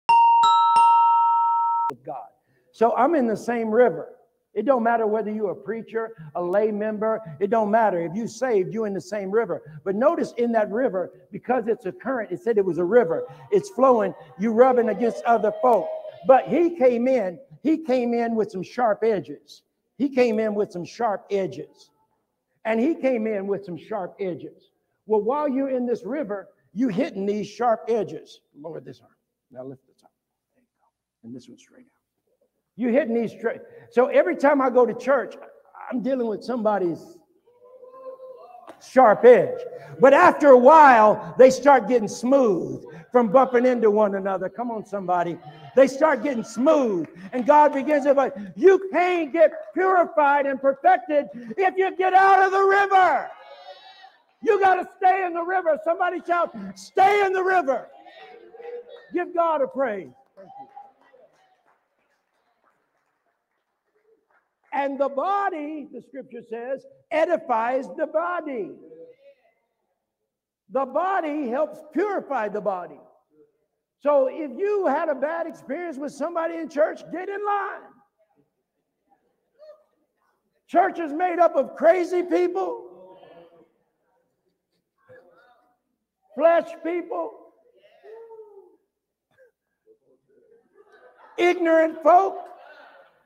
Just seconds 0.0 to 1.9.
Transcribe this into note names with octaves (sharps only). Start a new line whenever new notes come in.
A#5
E6
A#5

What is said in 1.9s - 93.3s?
of God. So I'm in the same river. It don't matter whether you're a preacher, a lay member. It don't matter. If you saved, you're in the same river. But notice in that river, because it's a current, it said it was a river. It's flowing. You rubbing against other folk. But he came in. He came in with some sharp edges. He came in with some sharp edges. And he came in with some sharp edges. Well, while you're in this river, you hitting these sharp edges. Lower this arm. Now lift this up. There you go. And this one straight out. You hitting these straight. So every time I go to church, I'm dealing with somebody's sharp edge. But after a while, they start getting smooth from bumping into one another. Come on, somebody. They start getting smooth. And God begins to, but you can't get purified and perfected if you get out of the river. You got to stay in the river. Somebody shout, stay in the river. Give God a praise. Thank you. And the body, the scripture says, edifies the body. The body helps purify the body. So if you had a bad experience with somebody in church, get in line. Church is made up of crazy people, flesh people, ignorant folk.